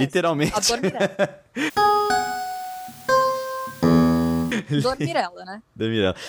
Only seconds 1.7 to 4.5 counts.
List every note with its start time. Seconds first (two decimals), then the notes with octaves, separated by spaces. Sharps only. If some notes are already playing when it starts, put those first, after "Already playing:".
1.77 G#4
2.10 F#5
3.09 C5
3.83 E2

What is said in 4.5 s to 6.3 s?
dor Mirella, né? Mirella.